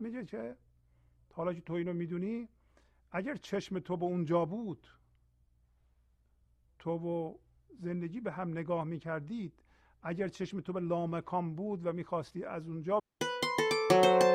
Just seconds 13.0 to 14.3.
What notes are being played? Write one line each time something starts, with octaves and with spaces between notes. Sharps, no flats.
B4
C6
A4
D6
F#3
C5
A5